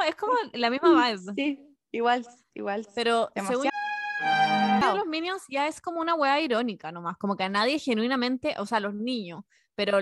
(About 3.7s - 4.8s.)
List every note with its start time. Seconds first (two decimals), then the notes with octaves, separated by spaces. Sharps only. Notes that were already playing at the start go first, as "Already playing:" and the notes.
Already playing: G#5
4.24 D#3 G#3 B3 G5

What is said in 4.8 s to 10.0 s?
yo, Demasiado. los Minions ya es como una weá irónica nomás, como que a nadie genuinamente, o sea, los niños, pero